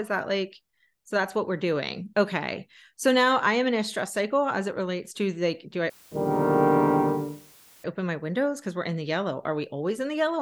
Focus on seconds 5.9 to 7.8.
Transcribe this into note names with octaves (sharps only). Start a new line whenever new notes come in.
A#1 E2 D3 D#3 G3 A#4